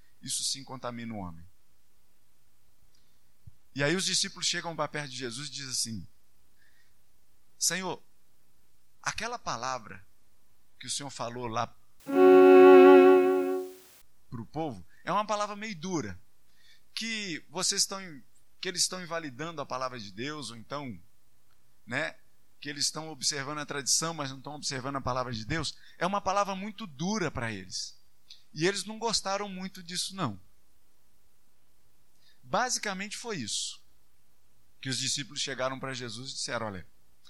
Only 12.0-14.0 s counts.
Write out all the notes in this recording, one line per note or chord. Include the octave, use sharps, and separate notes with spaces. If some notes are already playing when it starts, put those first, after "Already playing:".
C#4 F#4